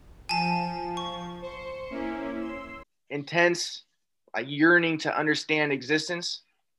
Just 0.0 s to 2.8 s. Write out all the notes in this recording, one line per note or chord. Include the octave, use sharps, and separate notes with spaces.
F3 G#5 A5
C#6
C5 C#7
A#3 C#4 E4
C6 E6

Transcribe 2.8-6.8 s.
intense like yearning to understand existence.